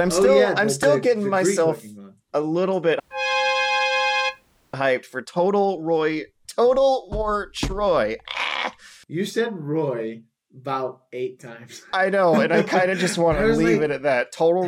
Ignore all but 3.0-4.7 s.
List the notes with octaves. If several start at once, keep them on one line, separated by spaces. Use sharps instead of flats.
C5 G#5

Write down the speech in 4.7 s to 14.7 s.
hyped for Total Roy Total War Troy. You said Roy about eight times. I know, and I kind of just want to leave like, it at that. Total